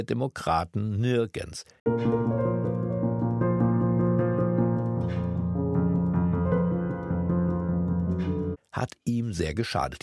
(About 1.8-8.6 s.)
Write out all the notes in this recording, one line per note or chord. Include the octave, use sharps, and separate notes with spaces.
A#2 A#4
A#2
A#4
A#2
C#5
C5
F3
F3 B4
F3
C#5
A#2
A#2
F3 C5
A#2
F3
F3
F3
F3
A#2
F3
F2
F2
F2
C#3
F2
F2
F2
F2
C5
F2 B4
F3
F3
F2
F3
F3
F2
F2
F#2
D3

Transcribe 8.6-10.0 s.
hat ihm sehr geschadet.